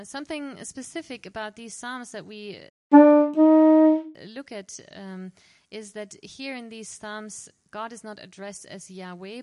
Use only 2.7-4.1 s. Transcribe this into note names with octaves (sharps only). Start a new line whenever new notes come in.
D4
D#4